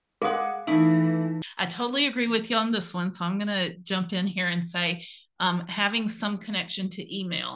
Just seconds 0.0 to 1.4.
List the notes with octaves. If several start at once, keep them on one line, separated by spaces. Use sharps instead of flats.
G#3 G#4 F5 F#5 D#6
E3 A3 D#4 E4